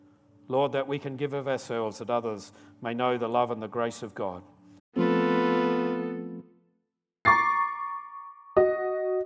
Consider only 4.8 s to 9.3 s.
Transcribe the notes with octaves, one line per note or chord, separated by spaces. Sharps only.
F3 A3 B3 C4 F4 A4 B4
A#5 C#6 D6 A6 C7
F#4 D#5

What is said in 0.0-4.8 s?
Lord, that we can give of ourselves that others may know the love and the grace of God.